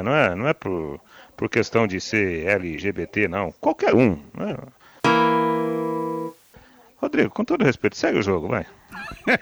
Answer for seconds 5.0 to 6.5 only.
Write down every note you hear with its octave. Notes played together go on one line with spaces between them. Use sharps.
E3 A#3